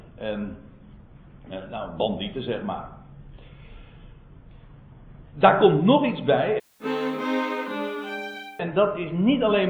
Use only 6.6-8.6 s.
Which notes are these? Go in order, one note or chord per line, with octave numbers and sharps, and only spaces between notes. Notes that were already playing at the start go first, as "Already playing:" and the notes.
D#3 C4 A4
C4 D#4 G#4 C5
G#3 D4
G5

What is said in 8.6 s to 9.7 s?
en dat is niet alleen